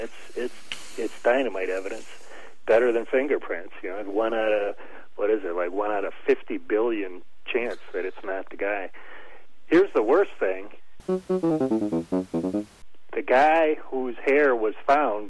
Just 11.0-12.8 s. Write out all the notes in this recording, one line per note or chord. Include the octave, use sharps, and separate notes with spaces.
F#3
F#3
E3
D#3
C3
A2
G#2
E2
F#2
E2
F#2
G#2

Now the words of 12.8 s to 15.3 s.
the guy whose hair was found,